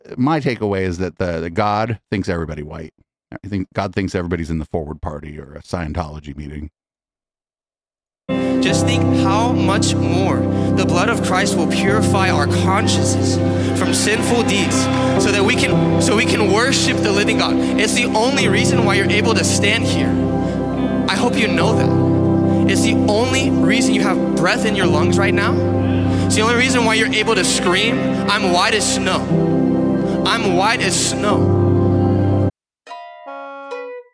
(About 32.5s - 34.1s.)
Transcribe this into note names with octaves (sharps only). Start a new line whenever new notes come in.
D#5 F5 B5
C#4
B4